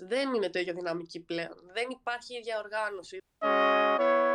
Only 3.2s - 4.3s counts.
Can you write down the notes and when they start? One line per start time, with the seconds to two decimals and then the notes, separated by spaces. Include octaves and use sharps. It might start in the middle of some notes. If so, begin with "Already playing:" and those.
3.42 G#3 C#4 F#4 D#5
3.98 B3 E4 C#5